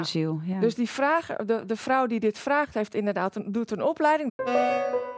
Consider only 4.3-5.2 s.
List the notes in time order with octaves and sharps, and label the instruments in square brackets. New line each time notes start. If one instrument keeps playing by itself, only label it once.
[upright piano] C5
[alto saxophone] B3
[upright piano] D5
C#5
B4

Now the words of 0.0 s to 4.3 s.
ziel. Ja. dus die vraag, de, de vrouw die dit vraagt, heeft inderdaad een, doet een opleiding.